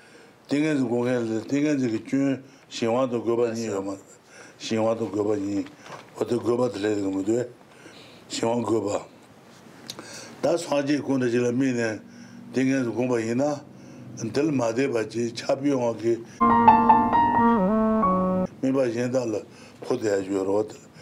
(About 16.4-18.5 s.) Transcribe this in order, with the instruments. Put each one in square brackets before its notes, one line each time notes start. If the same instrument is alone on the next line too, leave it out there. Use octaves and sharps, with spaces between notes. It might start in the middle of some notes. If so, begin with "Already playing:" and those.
Already playing: [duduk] A#3 [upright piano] C6
[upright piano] A#5
A5
A5
A#5
[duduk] A#3 [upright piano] A#5
[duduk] F#3
A3
[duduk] F#3 [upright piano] C#6